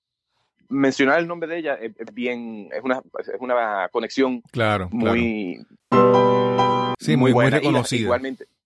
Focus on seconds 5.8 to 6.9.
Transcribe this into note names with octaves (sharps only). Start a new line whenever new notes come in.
B2 G3 B3 C6 E6
G5 B5
G5 B5